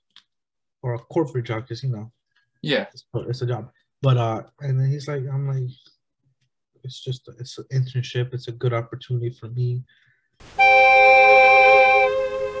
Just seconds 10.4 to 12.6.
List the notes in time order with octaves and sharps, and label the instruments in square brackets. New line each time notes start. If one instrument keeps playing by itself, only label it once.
[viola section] G#4 C5 [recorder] G5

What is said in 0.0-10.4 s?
Or a corporate job, because you know Yeah. it's, it's a job. But uh, and then he's like, I'm like, it's just it's an internship. It's a good opportunity for me.